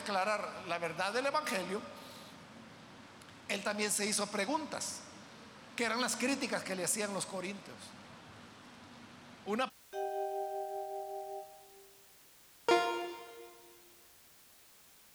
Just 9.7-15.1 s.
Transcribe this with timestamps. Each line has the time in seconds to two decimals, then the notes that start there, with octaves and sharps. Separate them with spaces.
9.93 G4 D#5 F#5 G5
12.68 F4 A#4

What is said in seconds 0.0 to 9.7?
aclarar la verdad del Evangelio, él también se hizo preguntas que eran las críticas que le hacían los corintios. Una